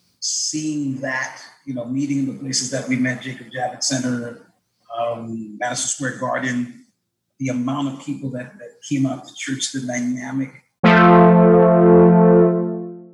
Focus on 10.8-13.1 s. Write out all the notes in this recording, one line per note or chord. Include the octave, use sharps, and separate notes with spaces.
F3 A3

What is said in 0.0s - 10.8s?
seeing that, you know, meeting in the places that we met, Jacob Javits Center, um, Madison Square Garden, the amount of people that, that came out to church, the dynamic